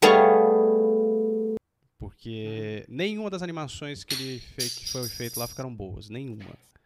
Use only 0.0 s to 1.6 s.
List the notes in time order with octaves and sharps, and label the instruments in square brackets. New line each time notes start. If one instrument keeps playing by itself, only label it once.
[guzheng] G3 A3 B3 G#4 C#5 F5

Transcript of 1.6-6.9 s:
Porque nenhuma das animações que ele fez, que foi feito lá ficaram boas, nenhuma.